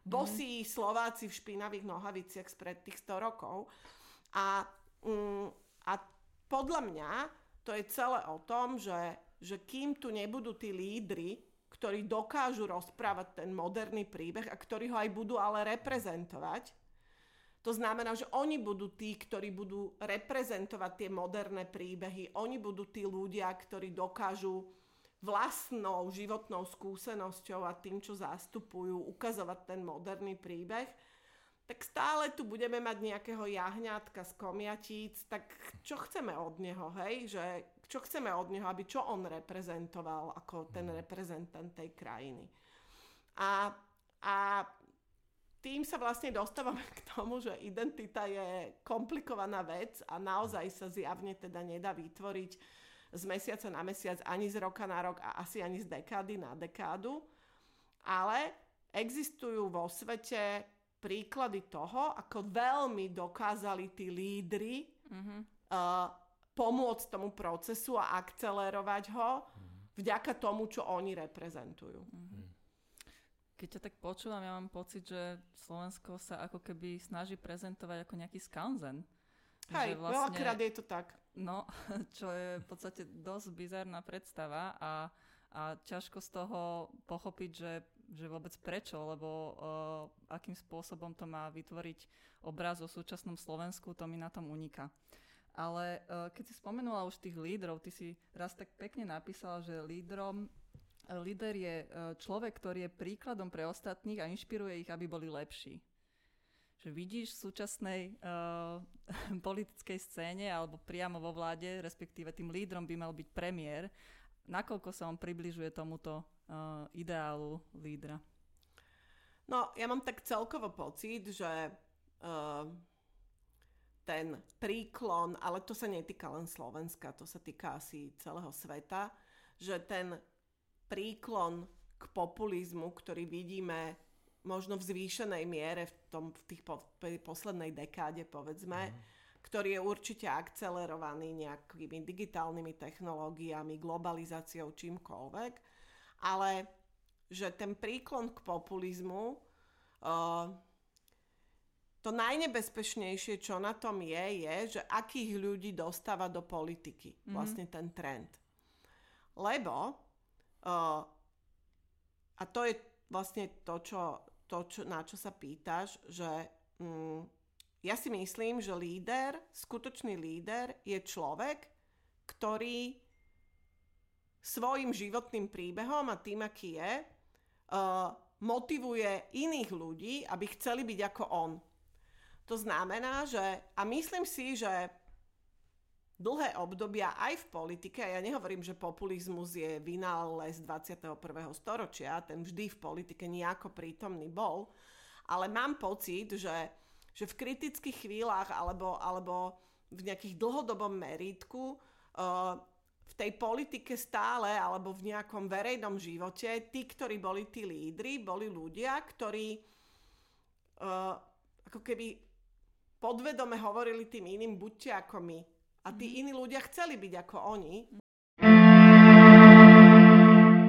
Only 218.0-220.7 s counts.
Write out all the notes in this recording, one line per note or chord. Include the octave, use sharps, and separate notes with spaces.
F3 A3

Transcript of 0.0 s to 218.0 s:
bosí Slováci v špinavých nohaviciach spred tých 100 rokov. A, mm, a podľa mňa to je celé o tom, že, že kým tu nebudú tí lídry, ktorí dokážu rozprávať ten moderný príbeh a ktorí ho aj budú ale reprezentovať, to znamená, že oni budú tí, ktorí budú reprezentovať tie moderné príbehy. Oni budú tí ľudia, ktorí dokážu vlastnou životnou skúsenosťou a tým, čo zastupujú, ukazovať ten moderný príbeh. Tak stále tu budeme mať nejakého jahňátka z komiatíc, tak čo chceme od neho, hej? Že, čo chceme od neho, aby čo on reprezentoval ako ten reprezentant tej krajiny. A, a tým sa vlastne dostávame k tomu, že identita je komplikovaná vec a naozaj sa zjavne teda nedá vytvoriť z mesiaca na mesiac, ani z roka na rok a asi ani z dekády na dekádu. Ale existujú vo svete príklady toho, ako veľmi dokázali tí lídry mm-hmm. uh, pomôcť tomu procesu a akcelerovať ho mm-hmm. vďaka tomu, čo oni reprezentujú. Mm-hmm. Keď ťa tak počúvam, ja mám pocit, že Slovensko sa ako keby snaží prezentovať ako nejaký skanzen. Hej, vlastne, veľakrát je to tak. No, čo je v podstate dosť bizarná predstava a, a ťažko z toho pochopiť, že, že vôbec prečo, lebo uh, akým spôsobom to má vytvoriť obraz o súčasnom Slovensku, to mi na tom uniká. Ale uh, keď si spomenula už tých lídrov, ty si raz tak pekne napísala, že lídrom Líder je e, človek, ktorý je príkladom pre ostatných a inšpiruje ich, aby boli lepší. Že vidíš v súčasnej uh, politickej scéne alebo priamo vo vláde, respektíve tým lídrom by mal byť premiér, nakoľko sa on približuje tomuto uh, ideálu lídra? No, ja mám tak celkovo pocit, že uh, ten príklon, ale to sa netýka len Slovenska, to sa týka asi celého sveta, že ten príklon k populizmu, ktorý vidíme možno v zvýšenej miere v, tom, v tých po, poslednej dekáde, povedzme, mm. ktorý je určite akcelerovaný nejakými digitálnymi technológiami, globalizáciou, čímkoľvek, ale že ten príklon k populizmu uh, to najnebezpečnejšie, čo na tom je, je, že akých ľudí dostáva do politiky. Mm-hmm. Vlastne ten trend. Lebo a to je vlastne to, čo, to čo, na čo sa pýtaš, že um, ja si myslím, že líder, skutočný líder je človek, ktorý svojim životným príbehom a tým, aký je, uh, motivuje iných ľudí, aby chceli byť ako on. To znamená, že, a myslím si, že dlhé obdobia aj v politike, ja nehovorím, že populizmus je vynález 21. storočia, ten vždy v politike nejako prítomný bol, ale mám pocit, že, že v kritických chvíľach alebo, alebo v nejakých dlhodobom meritku uh, v tej politike stále alebo v nejakom verejnom živote tí, ktorí boli tí lídry, boli ľudia, ktorí uh, ako keby podvedome hovorili tým iným, buďte ako my. A tí mm. iní ľudia chceli byť ako oni, mm.